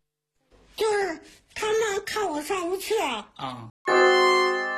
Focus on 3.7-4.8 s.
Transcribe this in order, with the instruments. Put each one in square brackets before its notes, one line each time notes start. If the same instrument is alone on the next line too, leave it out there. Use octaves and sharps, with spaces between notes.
[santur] G#3 C4 D5 [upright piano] F#4 C5 [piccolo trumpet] C6 [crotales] D6 A6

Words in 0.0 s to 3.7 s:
就是他们看我上不去啊，啊。